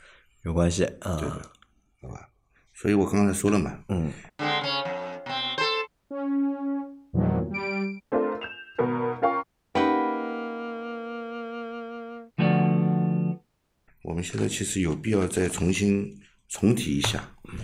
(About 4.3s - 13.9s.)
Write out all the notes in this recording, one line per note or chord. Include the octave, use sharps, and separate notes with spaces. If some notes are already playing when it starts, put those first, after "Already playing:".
D3 G#3 C4
C#3 C#4
F2
B2 C4
A4 C5
C#4
E2 G2 A#2 D#3 F3 F#3
G3 D7
A3 C4 D4 F4 A#4
G6 E7 F7
G#1 B2 A#4 B4
C#4 F4 A#4 F5 G5 C#6
A#3 C#4 D#4 G4 B4 D#5 F#5 G5
D3 F3 A3 B3 D4 F#4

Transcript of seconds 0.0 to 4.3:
有关系啊，好吧？所以我刚才说了嘛，嗯，